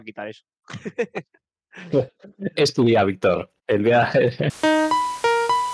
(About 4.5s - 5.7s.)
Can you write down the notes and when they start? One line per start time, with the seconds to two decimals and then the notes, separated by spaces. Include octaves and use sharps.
4.63 D#4
4.91 B5
5.24 A#4
5.49 B5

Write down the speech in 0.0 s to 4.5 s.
quitar eso. Es tu día, Víctor. El día,